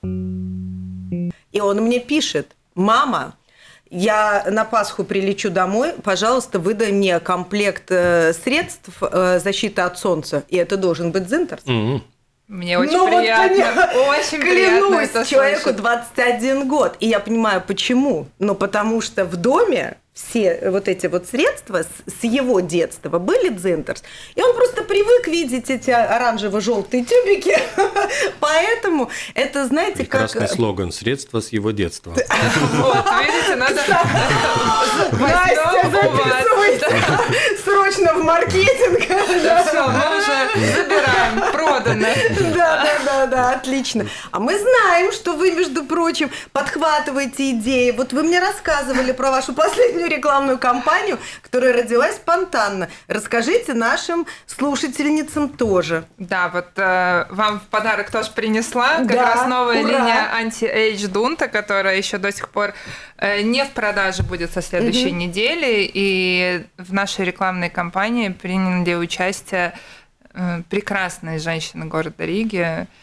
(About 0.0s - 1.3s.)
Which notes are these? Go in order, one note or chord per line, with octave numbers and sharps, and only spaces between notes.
F#2 F#3
F3